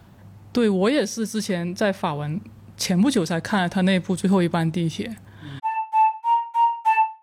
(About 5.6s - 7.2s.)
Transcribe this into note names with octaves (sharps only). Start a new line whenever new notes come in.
A5
A5
A#5
A#5
A5